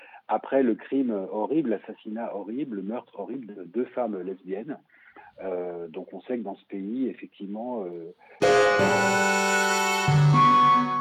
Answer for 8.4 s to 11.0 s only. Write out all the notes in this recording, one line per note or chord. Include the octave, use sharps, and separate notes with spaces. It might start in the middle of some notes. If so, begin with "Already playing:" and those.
G#3 D4 G#4 C5 F5 F#6
G3 F#4 A4 B4
D3 F#3
B3 C#6